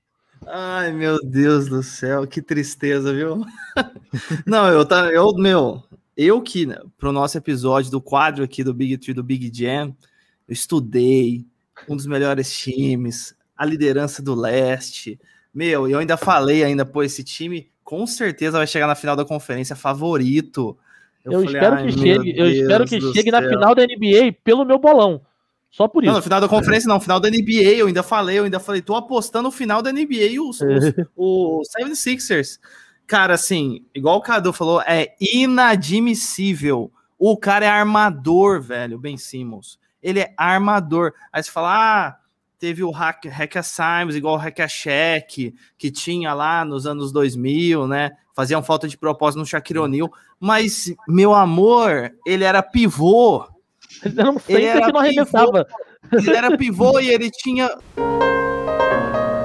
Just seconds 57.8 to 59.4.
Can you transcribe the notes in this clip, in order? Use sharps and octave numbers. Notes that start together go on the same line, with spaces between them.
C#2 C#3 A#4
C5
D#5
C5
C2 A#2 C#5
D#5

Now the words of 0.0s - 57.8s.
Ai, meu Deus do céu, que tristeza, viu? Não, eu tá, eu, meu, eu que né, pro nosso episódio do quadro aqui do Big Tree do Big Jam, eu estudei um dos melhores times, a liderança do leste. Meu, eu ainda falei ainda, pô, esse time com certeza vai chegar na final da conferência favorito. Eu, eu falei, espero que chegue, eu espero que chegue na final da NBA pelo meu bolão. Só por isso. Não, no final da conferência, não. No final da NBA, eu ainda falei, eu ainda falei, tô apostando no final da NBA e os, os, o 76ers. Cara, assim, igual o Cadu falou, é inadmissível. O cara é armador, velho, Ben Simmons. Ele é armador. Aí você fala, ah, teve o Hack, Hack Sims, igual o Hack Check, que tinha lá nos anos 2000, né? Faziam falta de propósito no Shaquille O'Neal. Mas, meu amor, ele era pivô ele era um center que não arremessava. Ele era pivô e ele tinha.